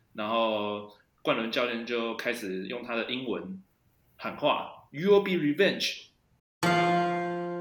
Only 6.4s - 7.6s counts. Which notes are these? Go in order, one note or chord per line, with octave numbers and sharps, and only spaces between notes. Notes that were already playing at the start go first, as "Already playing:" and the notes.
F3 F5